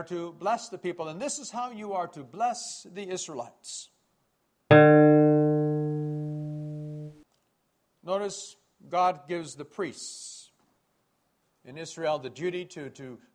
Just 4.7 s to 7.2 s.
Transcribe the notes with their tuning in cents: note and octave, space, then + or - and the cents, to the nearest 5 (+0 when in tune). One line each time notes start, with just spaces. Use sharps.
D3 +45